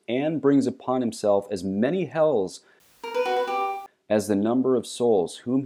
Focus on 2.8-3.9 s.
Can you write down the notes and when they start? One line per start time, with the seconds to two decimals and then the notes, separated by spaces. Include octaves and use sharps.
3.03 A#4
3.14 B4
3.25 F#4
3.36 B4
3.47 G4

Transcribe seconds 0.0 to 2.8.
and brings upon himself as many hells